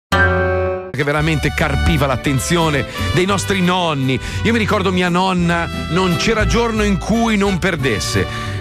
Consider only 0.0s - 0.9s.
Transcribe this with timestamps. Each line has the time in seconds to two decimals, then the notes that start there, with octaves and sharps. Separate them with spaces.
0.12 F2 F#3 G3 G6